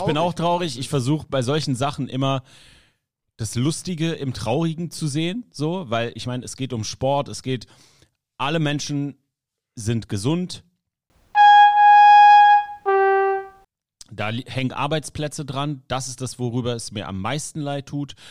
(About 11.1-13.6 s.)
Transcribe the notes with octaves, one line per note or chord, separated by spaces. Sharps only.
G#5
G#5
G4